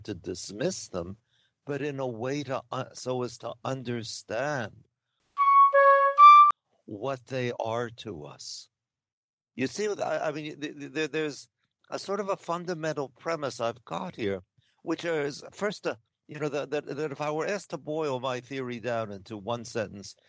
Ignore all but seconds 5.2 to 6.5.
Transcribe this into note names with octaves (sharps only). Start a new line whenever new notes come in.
C#6
C#5
D6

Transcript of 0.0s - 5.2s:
to dismiss them, but in a way to uh, so as to understand